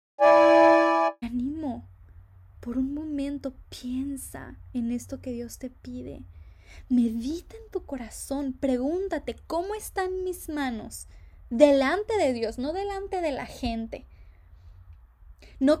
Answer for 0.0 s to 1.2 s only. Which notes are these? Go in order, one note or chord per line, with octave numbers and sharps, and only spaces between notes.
E4 D5 G#5